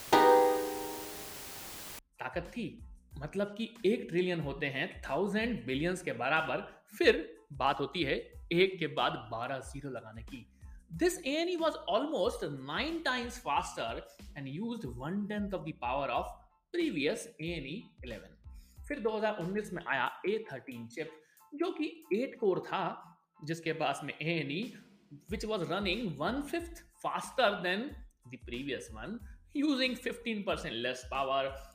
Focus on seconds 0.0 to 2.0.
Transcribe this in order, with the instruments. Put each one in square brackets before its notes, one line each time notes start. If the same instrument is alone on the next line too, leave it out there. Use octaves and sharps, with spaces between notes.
[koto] B3 [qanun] D#4 G4 G#4 [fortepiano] G5 A#5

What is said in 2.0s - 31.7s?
ताकत थी। मतलब कि एक ट्रिलियन होते हैं थाउज़ेंड बिलियंस के बराबर। फिर बात होती है एक के बाद बारह ज़ीरो लगाने की। This ANE was almost nine times faster and used one tenth of the power of previous ANE 11. फिर 2019 में आया A13 चिप जो कि 8 कोर था जिसके पास में A N E which was running one fifth faster than the previous one using fifteen percent less power